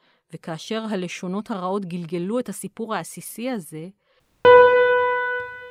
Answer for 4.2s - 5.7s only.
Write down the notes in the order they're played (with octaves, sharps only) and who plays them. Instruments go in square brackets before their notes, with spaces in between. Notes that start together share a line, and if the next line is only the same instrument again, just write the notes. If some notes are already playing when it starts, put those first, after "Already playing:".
[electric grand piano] B4